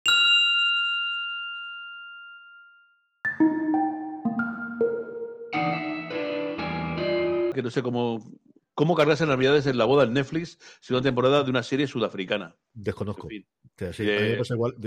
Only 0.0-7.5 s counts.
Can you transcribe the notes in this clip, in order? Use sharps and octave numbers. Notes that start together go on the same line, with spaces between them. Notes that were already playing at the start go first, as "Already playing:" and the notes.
F6 F7
A6
D#4
G5
A#3
F6
A#4
E3 G#3 A#3 D4 D#4 F#5
E5
D4 E4 B4
E2 G3 A#3 G#5
E4 F4 D5 D#5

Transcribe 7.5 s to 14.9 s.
que no sé cómo. ¿Cómo cargarse en Navidades en la boda en Netflix? Segunda temporada de una serie sudafricana. Desconozco. En fin, O sea, sí, Eh, a igual. De